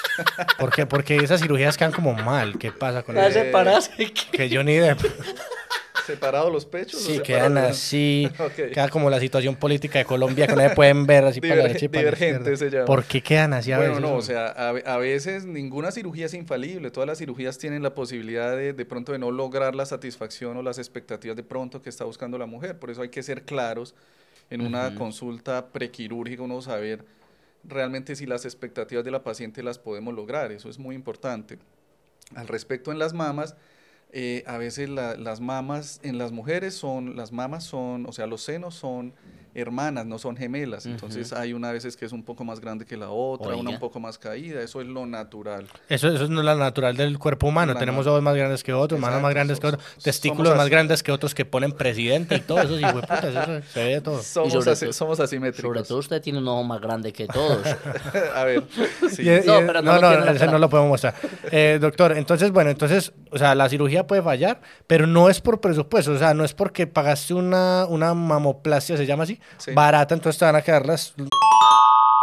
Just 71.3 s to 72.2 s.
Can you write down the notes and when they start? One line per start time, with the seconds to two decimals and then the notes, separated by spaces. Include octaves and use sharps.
71.32 C#6
71.42 A5
71.52 B5
71.61 D#6
71.71 C#6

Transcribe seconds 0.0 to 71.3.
¿Por qué? Porque esas cirugías quedan como mal. ¿Qué pasa con eso? separas? Que yo ni de... ¿Separados los pechos? Sí, quedan así. Queda como la situación política de Colombia, que no se pueden ver así para la derecha y para la se llama. ¿Por qué quedan así a bueno, no, o sea, a, veces ninguna cirugía es infalible. Todas las cirugías tienen la posibilidad de, de pronto de no lograr la satisfacción o las expectativas de pronto que está buscando la mujer. Por eso hay que ser claros en una consulta prequirúrgica, uno saber realmente si las expectativas de la paciente las podemos lograr, eso es muy importante. Al respecto en las mamas, eh, a veces las mamas en las mujeres son, las mamas son, o sea, los senos son hermanas, no son gemelas. Entonces hay una veces que es un poco más grande que la otra, una un poco más caída. Eso es lo natural. Eso, eso no es lo natural del cuerpo humano. Tenemos ojos más grandes que otros, manos más grandes que otros, testículos más grandes que otros que ponen presidente y todo eso. Sí, eso se ve todo. Somos, así, somos asimétricos. Sobre todo usted tiene un ojo más grande que todos. a ver. no, pero no, no, no ese no lo podemos mostrar. Eh, doctor, entonces, bueno, entonces, o sea, la cirugía puede fallar, pero no es por presupuesto. O sea, no es porque pagaste una, una mamoplastia, se llama así, barata, entonces te van a quedar las